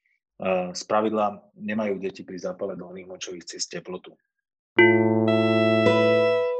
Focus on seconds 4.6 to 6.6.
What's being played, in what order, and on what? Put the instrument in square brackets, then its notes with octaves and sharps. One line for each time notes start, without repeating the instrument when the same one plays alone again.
[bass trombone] A2 [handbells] F4
[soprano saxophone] E5
[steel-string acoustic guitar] B4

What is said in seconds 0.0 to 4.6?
Z pravidla nemajú deti pri zápale dolných močových cest teplotu.